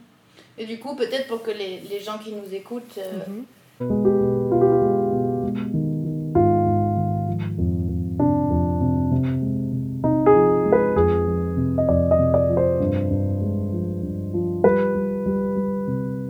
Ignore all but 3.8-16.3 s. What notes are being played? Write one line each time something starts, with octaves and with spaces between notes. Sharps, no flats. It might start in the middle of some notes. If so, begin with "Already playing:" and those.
Already playing: B2 B4
G#3
G4
B2
B2 F4
G4
F4
G#3
B2
G#3
D#3
D#3
G#2 F4
G#2
D#3
F3
F2
F2
C3 D4
F2
C3
C3
G#3
C3
C3 D#4
G#4
F3
G#3
B4
F2 G#4
F3
C3
D#5
F2 D5
D#5
C3
D5
F3
C5
G2
G2
G#3
F3
G2
F3
G3 B4
G3
G3
G3
C3